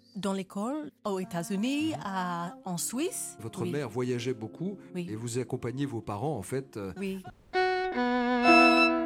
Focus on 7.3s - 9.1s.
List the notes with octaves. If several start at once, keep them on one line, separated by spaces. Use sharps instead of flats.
F#4
B3
E4 F5 E6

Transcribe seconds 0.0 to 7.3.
Dans l'école, aux États-Unis, en Suisse. Votre Oui. mère voyageait beaucoup Oui. et vous accompagnez vos parents en fait euh, Oui.